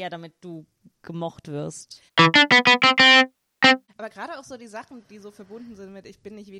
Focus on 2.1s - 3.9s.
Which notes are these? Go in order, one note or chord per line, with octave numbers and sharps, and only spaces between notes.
E3
D4
B3
B3
C4
C4
C4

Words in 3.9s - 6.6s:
Aber gerade auch so die Sachen, die so verbunden sind mit ich bin nicht wie